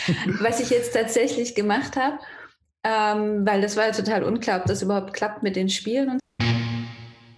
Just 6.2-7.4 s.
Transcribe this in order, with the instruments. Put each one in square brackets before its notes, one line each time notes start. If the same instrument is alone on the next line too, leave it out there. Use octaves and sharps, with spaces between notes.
[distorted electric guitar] A#2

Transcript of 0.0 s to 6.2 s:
Was ich jetzt tatsächlich gemacht habe, ähm, weil das war ja total unklar, ob das überhaupt klappt mit den Spielen und